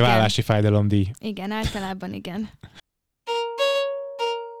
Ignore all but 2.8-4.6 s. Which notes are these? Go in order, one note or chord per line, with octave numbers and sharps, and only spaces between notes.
A#4
C#5
A#4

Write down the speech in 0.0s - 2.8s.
a vállási fájdalomdíj. Igen, általában igen.